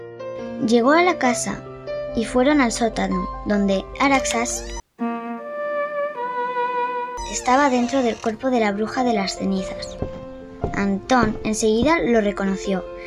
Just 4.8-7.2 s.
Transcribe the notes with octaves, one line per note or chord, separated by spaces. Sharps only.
A#3
D5
B4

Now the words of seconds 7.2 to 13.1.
estaba dentro del cuerpo de la bruja de las cenizas. Antón enseguida lo reconoció